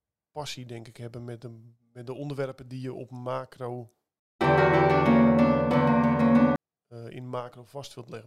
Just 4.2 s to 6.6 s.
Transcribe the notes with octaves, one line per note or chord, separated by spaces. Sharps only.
E2 D3 E4 G4
F#4 A#4
E4 G4
D4 F#4
A#3 C#4
B3 D4
E2 D3 B3
A#3
B3
A#3 C#4
B3 D4